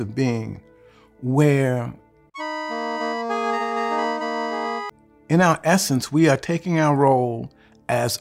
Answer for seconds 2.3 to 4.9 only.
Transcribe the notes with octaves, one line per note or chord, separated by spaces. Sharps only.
C#6
D#4 B5
A#3
A#3
G#4 G#5
A#5
A#3
A#5
D#4
B5
A#3 B5
G#4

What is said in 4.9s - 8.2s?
in our essence, we are taking our role as